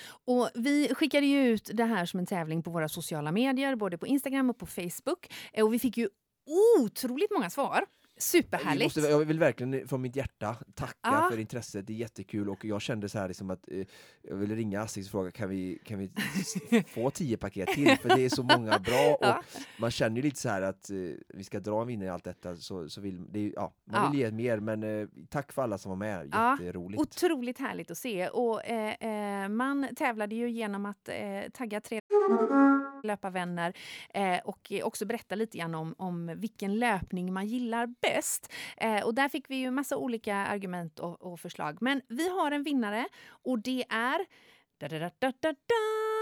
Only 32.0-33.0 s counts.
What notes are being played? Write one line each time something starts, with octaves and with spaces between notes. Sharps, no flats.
G#4
G4
A#3
A4
C#4